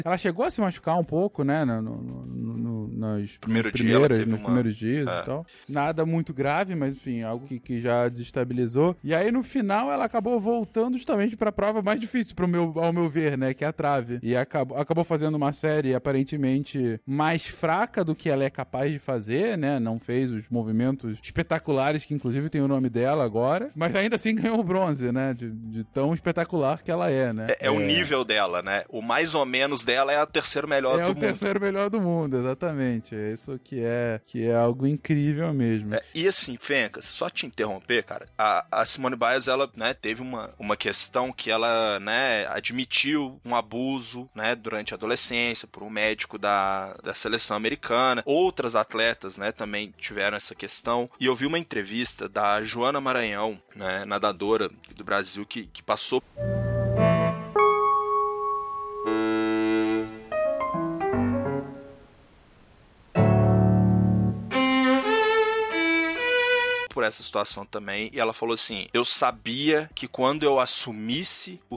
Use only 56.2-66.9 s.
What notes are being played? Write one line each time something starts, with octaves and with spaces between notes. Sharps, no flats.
A#1 E2 G3 D5
E3 A3
G#4 C#6
A2
D#5
C#4
C6
E3
G4
G1
C#4
C#3
D2 A2 F#3 A3 F#4 E5
C4
A4
E4
B4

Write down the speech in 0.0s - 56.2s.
Ela chegou a se machucar um pouco, né? No, no, no, no nos, Primeiro teve nos uma- primeiros dias É. e tal. Nada muito grave, mas enfim, algo que, que já desestabilizou. E aí no final ela acabou voltando justamente pra prova mais difícil, pro meu, ao meu ver, né? Que é a trave. E acabou, acabou fazendo uma série aparentemente mais fraca do que ela é capaz de fazer, né? Não fez os movimentos espetaculares, que inclusive tem o nome dela agora. Mas ainda assim ganhou o bronze, né? De, de tão espetacular que ela é, né? É, é o nível dela, né? O mais ou menos dela é a terceiro melhor É do o mundo. terceiro melhor do mundo, exatamente. É isso que é, que é algo incrível mesmo. É, e assim, Fencas, só te interromper, cara, a, a Simone Biles, ela, né, teve uma, uma questão que ela, né, admitiu um abuso, né, durante a adolescência por um médico da, da seleção americana. Outras atletas, né, também tiveram essa questão. E eu vi uma entrevista da Joana Maranhão, né, nadadora do Brasil, que, que passou